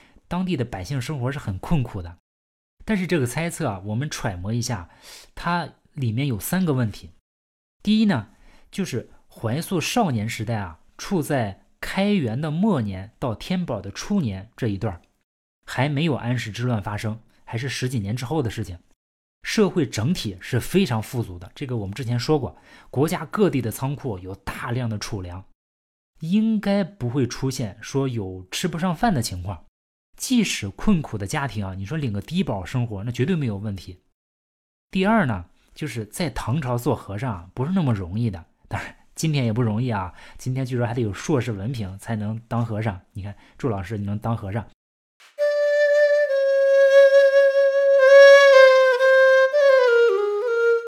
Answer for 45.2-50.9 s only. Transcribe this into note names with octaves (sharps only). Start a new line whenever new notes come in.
D5
C#5
C5
C#5
C5
B4
C5
D5
C#5
C5
B4
A#4
G4
G#4
B4
A#4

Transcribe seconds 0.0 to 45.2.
当地的百姓生活是很困苦的。但是这个猜测啊，我们揣摩一下，它里面有三个问题。第一呢，就是怀素少年时代啊，处在开元的末年到天宝的初年这一段，还没有安史之乱发生，还是十几年之后的事情。社会整体是非常富足的，这个我们之前说过，国家各地的仓库有大量的储粮，应该不会出现说有吃不上饭的情况。即使困苦的家庭啊，你说领个低保生活，那绝对没有问题。第二呢，就是在唐朝做和尚不是那么容易的，当然今天也不容易啊。今天据说还得有硕士文凭才能当和尚。你看祝老师，你能当和尚？